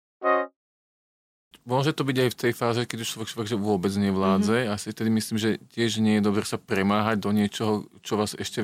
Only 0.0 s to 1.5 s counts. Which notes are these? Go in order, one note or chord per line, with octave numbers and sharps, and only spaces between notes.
C#4 F#4 C5 D#5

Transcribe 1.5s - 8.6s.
môže to byť aj v tej fáze, keď už človek, človek že vôbec nevládze. Mm-hmm. Asi tedy myslím, že tiež nie je dobre sa premáhať do niečoho, čo vás ešte